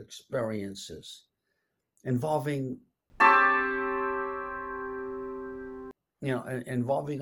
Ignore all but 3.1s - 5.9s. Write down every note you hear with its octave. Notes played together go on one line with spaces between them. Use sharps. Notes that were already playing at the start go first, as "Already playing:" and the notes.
C4 G4 C#5 A5